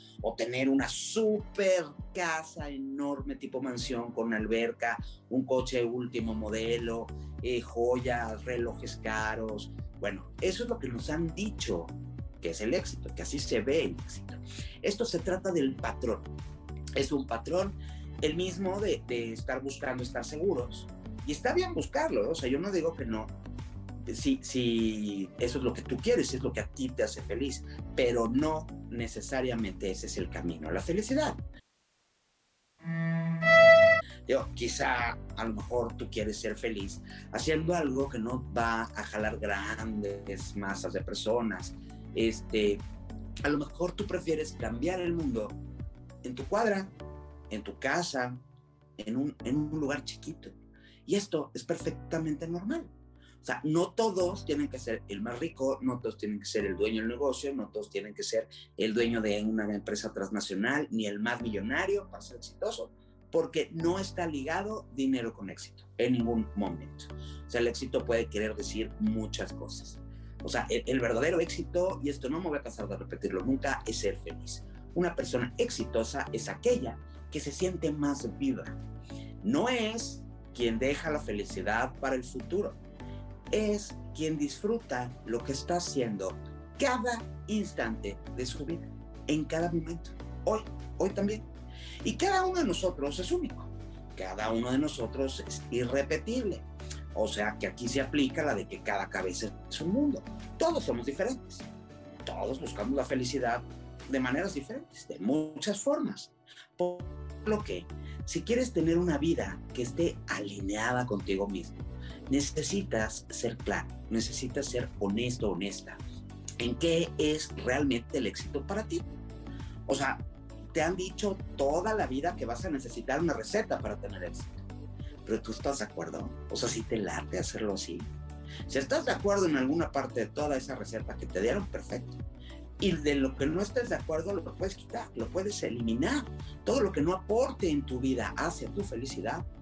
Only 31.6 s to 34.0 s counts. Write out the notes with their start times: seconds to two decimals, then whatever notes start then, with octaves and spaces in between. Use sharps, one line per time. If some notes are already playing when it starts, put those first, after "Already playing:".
32.82 E3
33.44 E5